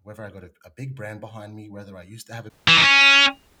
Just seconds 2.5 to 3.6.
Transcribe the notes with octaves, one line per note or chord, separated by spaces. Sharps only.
E3
D#4
C#4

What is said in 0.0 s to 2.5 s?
Whether I got a, a, big brand behind me, whether I used to have a